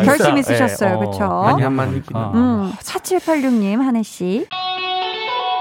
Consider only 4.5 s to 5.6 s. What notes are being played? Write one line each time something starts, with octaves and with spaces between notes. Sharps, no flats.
F#4
F#4
A4
A4
B4
F#4